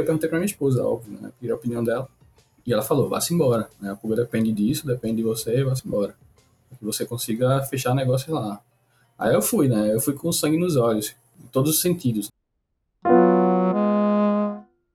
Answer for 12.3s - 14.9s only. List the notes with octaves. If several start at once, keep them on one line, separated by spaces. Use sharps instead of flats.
F#3 B3 F4
G#3